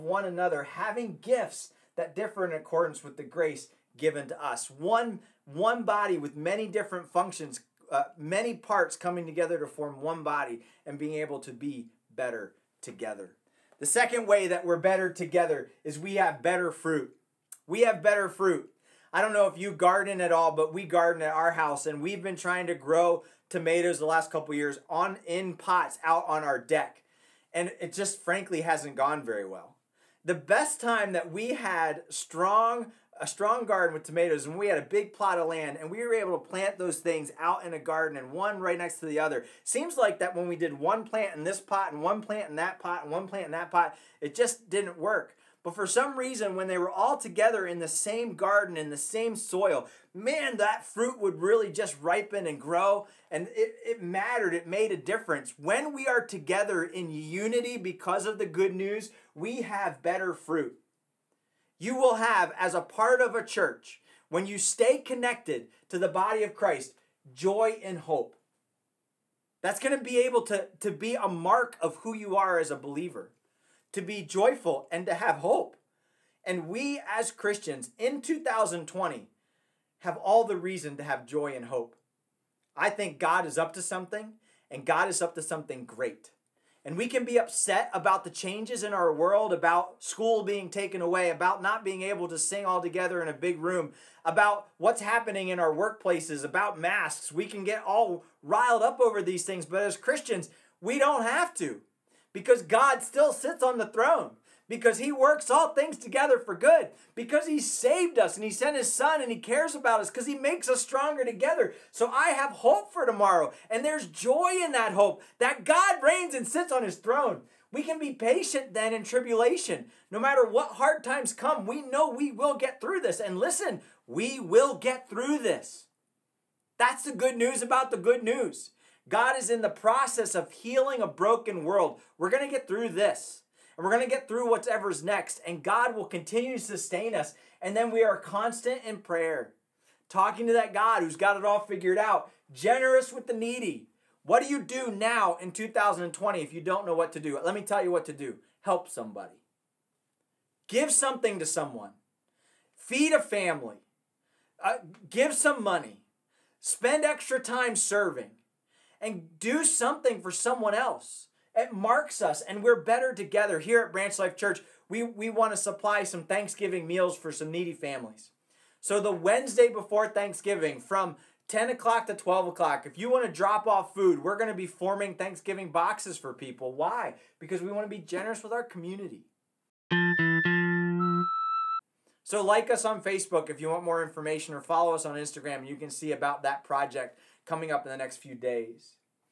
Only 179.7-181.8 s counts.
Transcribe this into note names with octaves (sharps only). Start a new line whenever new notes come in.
F3 A6
E3
F3
E6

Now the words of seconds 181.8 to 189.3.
So like us on Facebook if you want more information or follow us on Instagram. You can see about that project coming up in the next few days.